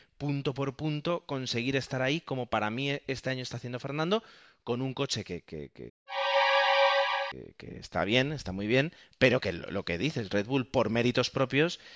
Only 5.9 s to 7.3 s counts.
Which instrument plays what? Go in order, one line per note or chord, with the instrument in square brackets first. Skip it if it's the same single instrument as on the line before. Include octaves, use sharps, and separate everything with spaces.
[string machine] C#5 G5 G#5 A#5 B5 D6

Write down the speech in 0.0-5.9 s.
punto por punto conseguir estar ahí, como para mí este año está haciendo Fernando, con un coche que,